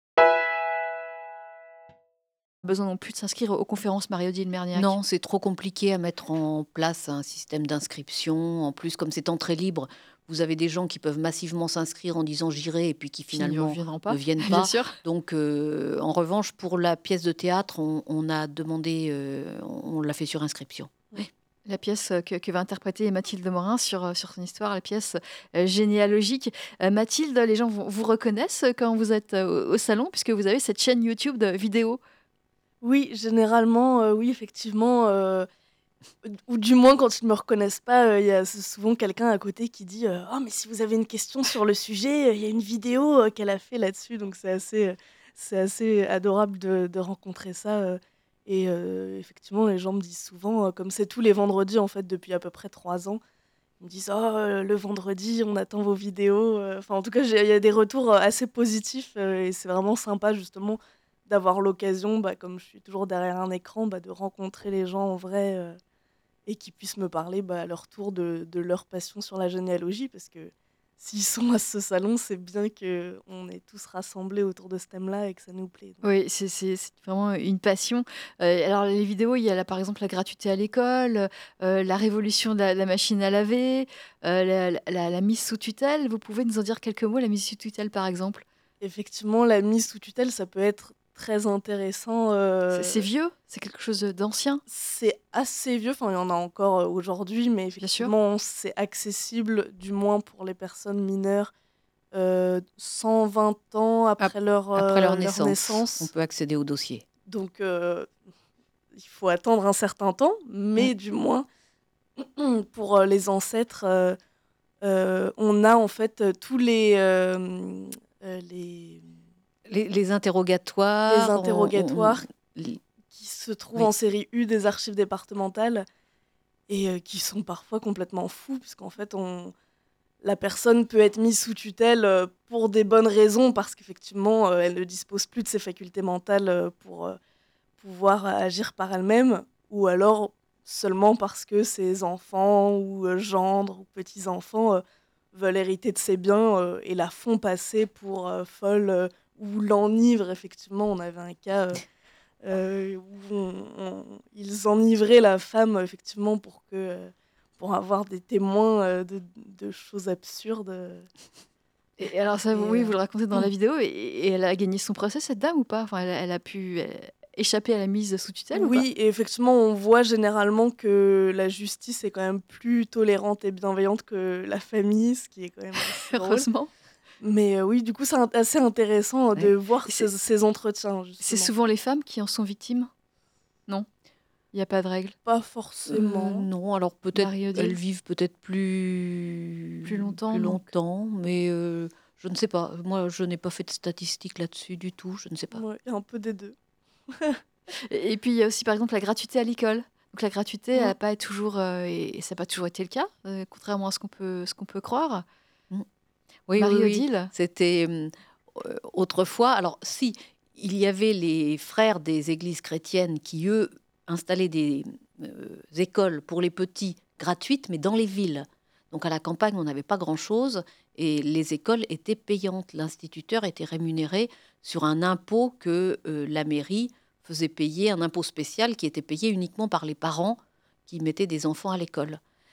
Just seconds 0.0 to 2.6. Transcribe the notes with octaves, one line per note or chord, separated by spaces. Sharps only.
B4 E5 G#5